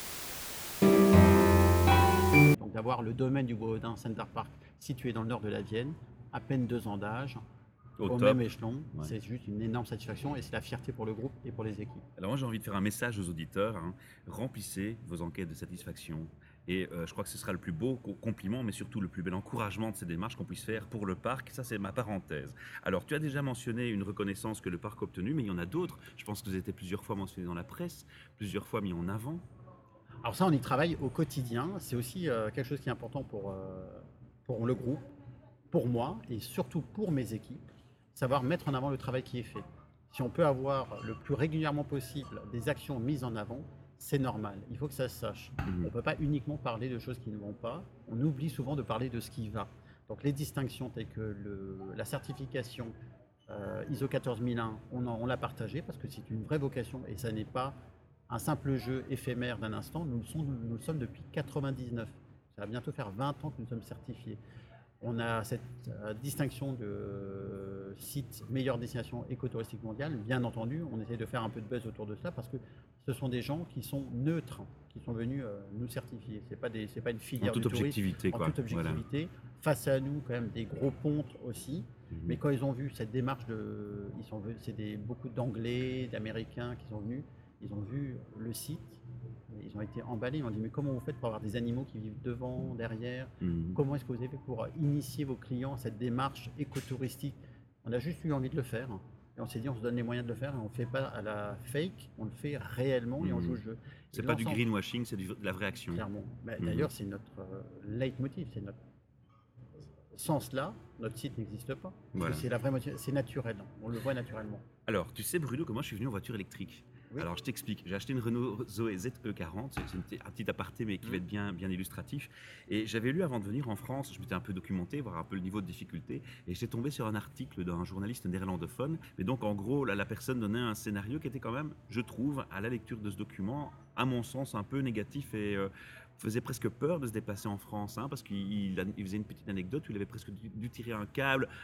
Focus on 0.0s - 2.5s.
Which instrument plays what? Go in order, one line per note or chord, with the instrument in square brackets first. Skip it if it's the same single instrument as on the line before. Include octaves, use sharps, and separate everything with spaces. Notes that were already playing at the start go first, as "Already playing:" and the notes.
[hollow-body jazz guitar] G3 E4
[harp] F2
[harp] F#4 [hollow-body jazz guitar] G5 B5
[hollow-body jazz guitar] D3 [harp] D7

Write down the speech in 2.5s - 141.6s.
Donc d'avoir le domaine du Bois-Audin Center Park situé dans le nord de la Vienne, à peine deux ans d'âge, au, même échelon, c'est juste une énorme satisfaction et c'est la fierté pour le groupe et pour les équipes. Alors moi j'ai envie de faire un message aux auditeurs, hein. remplissez vos enquêtes de satisfaction, et euh, je crois que ce sera le plus beau compliment, mais surtout le plus bel encouragement de ces démarches qu'on puisse faire pour le parc. Ça, c'est ma parenthèse. Alors, tu as déjà mentionné une reconnaissance que le parc a obtenue, mais il y en a d'autres. Je pense que vous avez été plusieurs fois mentionné dans la presse, plusieurs fois mis en avant. Alors ça, on y travaille au quotidien. C'est aussi euh, quelque chose qui est important pour, euh, pour le groupe, pour moi et surtout pour mes équipes, savoir mettre en avant le travail qui est fait. Si on peut avoir le plus régulièrement possible des actions mises en avant, c'est normal. Il faut que ça se sache. Mhm. On ne peut pas uniquement parler de choses qui ne vont pas. On oublie souvent de parler de ce qui va. Donc les distinctions telles que la certification euh, ISO 14001, on, on l'a partagé parce que c'est une vraie vocation et ça n'est pas un simple jeu éphémère d'un instant. Nous le, nous le sommes depuis 99. Ça va bientôt faire 20 ans que nous sommes certifiés. On a cette euh, distinction de site meilleure destination écotouristique mondiale. Bien entendu, on essaie de faire un peu de buzz autour de ça parce que ce sont des gens qui sont neutres, qui sont venus euh, nous certifier. C'est pas des, c'est pas une filière en toute objectivité, en toute objectivité. Face à nous, quand même, des gros pontes aussi. Mhm. Mais quand ils ont vu cette démarche de, ils sont c'est des beaucoup d'Anglais, d'Américains qui sont venus. Ils ont vu le site, ils ont été emballés. Ils ont dit Mais comment vous faites pour avoir des animaux qui vivent devant, derrière? Mhm. Comment est-ce que vous avez fait pour initier vos clients à cette démarche écotouristique? On a juste eu envie de le faire. Et on s'est dit, on se donne les moyens de le faire et on ne fait pas à la fake, on le fait réellement et on joue le jeu. C'est pas du greenwashing, c'est de la vraie action. Clairement. Mhm. D'ailleurs, c'est notre euh, leitmotiv, c'est notre sens là, notre site n'existe pas. C'est la vraie c'est naturel, on le voit naturellement. Alors, tu sais Bruno, comment je suis venu en voiture électrique? Alors je t'explique, j'ai acheté une Renault Zoé ZE40, c'est un petit aparté mais qui va être bien, bien illustratif. Et j'avais lu avant de venir en France, je m'étais un peu documenté, voir un peu le niveau de difficulté, et j'étais tombé sur un article d'un journaliste néerlandophone. Mais donc en gros, la personne donnait un scénario qui était quand même, je trouve, à la lecture de ce document, à mon sens, un peu négatif et euh, faisait presque peur de se déplacer en France, hein, parce qu'il faisait une petite anecdote où il avait presque dû, tirer un câble